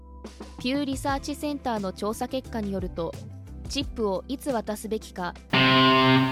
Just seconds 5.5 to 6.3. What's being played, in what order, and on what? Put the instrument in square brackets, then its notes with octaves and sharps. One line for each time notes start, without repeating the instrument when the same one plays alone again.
[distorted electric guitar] C3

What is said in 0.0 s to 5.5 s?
ピューリサーチセンターの調査結果によるとチップをいつ渡すべきか